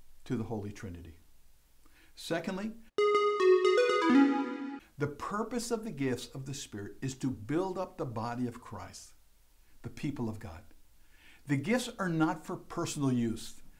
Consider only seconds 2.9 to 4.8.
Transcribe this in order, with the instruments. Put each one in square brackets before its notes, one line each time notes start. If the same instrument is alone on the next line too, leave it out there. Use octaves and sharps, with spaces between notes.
[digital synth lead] G#4
G#4
F#4
G#4
B4
G#4
E4
B3
C#4